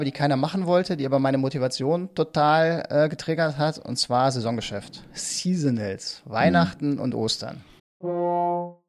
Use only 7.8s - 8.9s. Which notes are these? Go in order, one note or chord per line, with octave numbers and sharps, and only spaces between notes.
F3